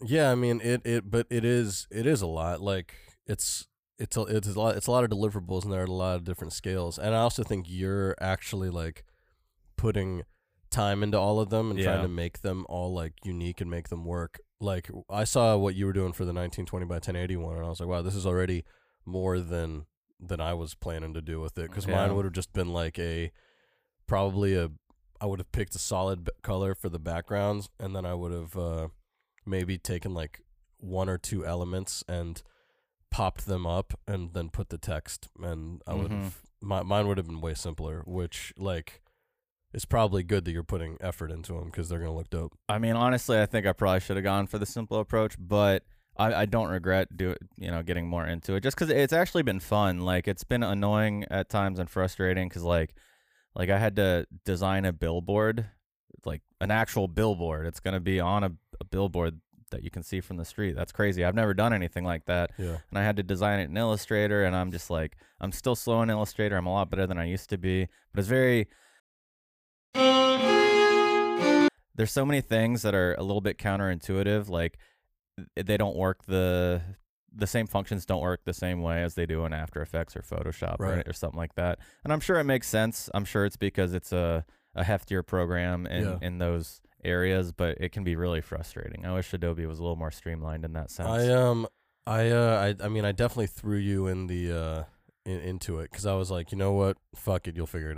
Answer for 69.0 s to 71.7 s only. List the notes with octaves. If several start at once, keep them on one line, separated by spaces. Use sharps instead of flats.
C4
A#3 F4 G#4
F3 D4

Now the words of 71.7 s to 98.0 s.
There's so many things that are a little bit counterintuitive. Like they don't work the the same functions don't work the same way as they do in After Effects or Photoshop or, Right. or something like that. And I'm sure it makes sense. I'm sure it's because it's a a heftier program in Yeah. in those areas, but it can be really frustrating. I wish Adobe was a little more streamlined in that sense. I um I uh I I mean I definitely threw you in the uh in, into it because I was like you know what fuck it you'll figure it